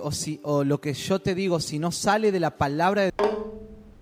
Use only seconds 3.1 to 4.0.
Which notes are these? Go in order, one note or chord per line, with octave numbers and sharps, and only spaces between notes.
G#3 A3